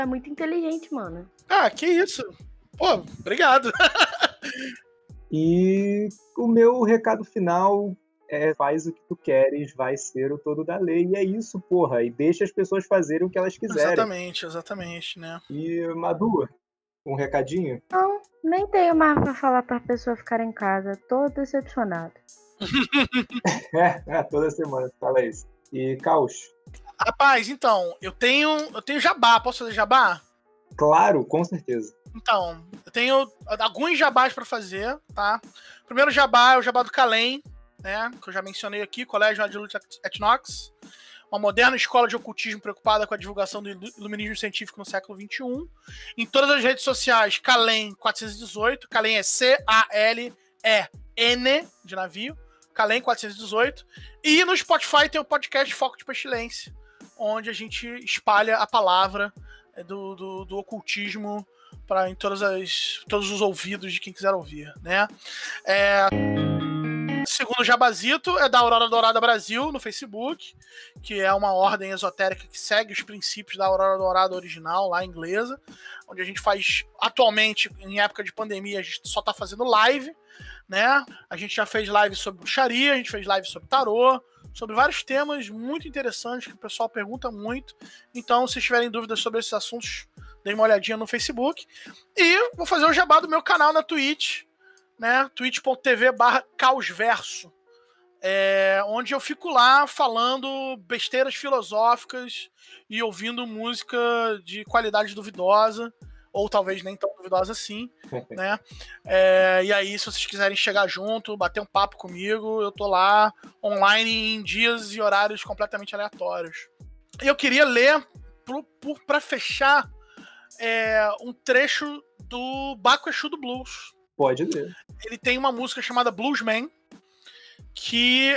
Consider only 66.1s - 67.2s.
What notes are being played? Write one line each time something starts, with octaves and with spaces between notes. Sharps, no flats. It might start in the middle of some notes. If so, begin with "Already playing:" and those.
G#2 C#4
D#3
D#3
A#3
C#4